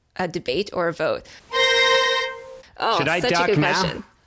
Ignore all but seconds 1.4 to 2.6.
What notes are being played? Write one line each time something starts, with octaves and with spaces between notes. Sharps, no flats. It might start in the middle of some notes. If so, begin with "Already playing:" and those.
A#4 C5 C6 G6 A#6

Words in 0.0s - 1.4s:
a debate or a vote?